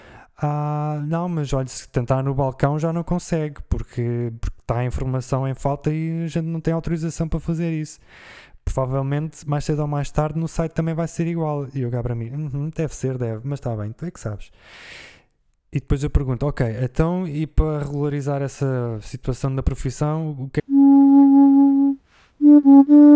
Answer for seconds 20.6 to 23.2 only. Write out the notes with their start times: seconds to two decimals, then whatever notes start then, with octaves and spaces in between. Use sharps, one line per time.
20.69 C#4
22.41 D4
22.64 C#4
22.88 D4